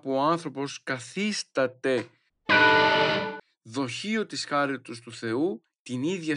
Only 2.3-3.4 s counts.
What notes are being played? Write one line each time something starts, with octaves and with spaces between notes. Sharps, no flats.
G3 D4 D#4 A4 B5 F#6 D7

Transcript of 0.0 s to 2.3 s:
που ο άνθρωπος καθίσταται